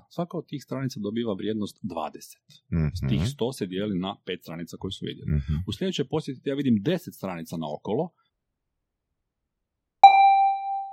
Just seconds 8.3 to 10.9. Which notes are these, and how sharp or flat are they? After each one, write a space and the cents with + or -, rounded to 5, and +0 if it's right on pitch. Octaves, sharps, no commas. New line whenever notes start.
G5 +5